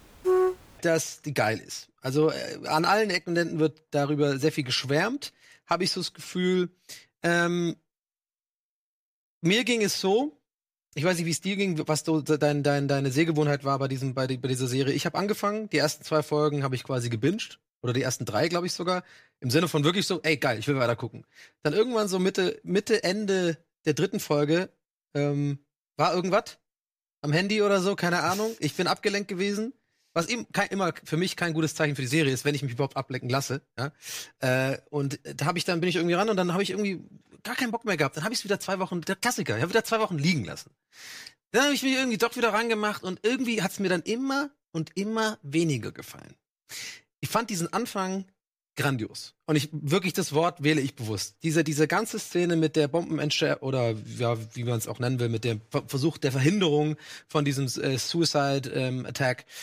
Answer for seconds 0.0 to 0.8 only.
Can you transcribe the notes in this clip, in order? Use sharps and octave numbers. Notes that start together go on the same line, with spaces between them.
F#4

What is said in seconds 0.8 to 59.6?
dass die geil ist. Also äh, an allen Ecken und Enden wird darüber sehr viel geschwärmt, habe ich so das Gefühl. Ähm, mir ging es so, ich weiß nicht, wie es dir ging, was du, dein, dein, deine Sehgewohnheit war bei diesem, bei, bei dieser Serie. Ich habe angefangen, die ersten zwei Folgen habe ich quasi gebinged. Oder die ersten drei, glaube ich sogar. Im Sinne von wirklich so, ey, geil, ich will weiter gucken. Dann irgendwann so Mitte, Mitte, Ende der dritten Folge, ähm, war irgendwas am Handy oder so, keine Ahnung. Ich bin abgelenkt gewesen. Was eben kein, immer für mich kein gutes Zeichen für die Serie ist, wenn ich mich überhaupt ablenken lasse. Ja? Äh, und da habe ich dann bin ich irgendwie ran und dann habe ich irgendwie gar keinen Bock mehr gehabt. Dann habe ich es wieder zwei Wochen, der Klassiker, ich habe wieder zwei Wochen liegen lassen. Dann habe ich mich irgendwie doch wieder rangemacht und irgendwie hat es mir dann immer und immer weniger gefallen. Ich fand diesen Anfang grandios. Und ich wirklich das Wort wähle ich bewusst. Diese diese ganze Szene mit der Bombenentschärfung oder ja, wie man es auch nennen will, mit dem Ver- Versuch der Verhinderung von diesem äh, Suicide ähm, Attack